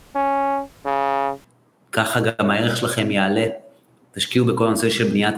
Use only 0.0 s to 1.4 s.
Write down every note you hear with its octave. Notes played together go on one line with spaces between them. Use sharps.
C#4
C#3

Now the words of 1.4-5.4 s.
ככה גם הערך שלכם יעלה. תשקיעו בכל הנושא של בניית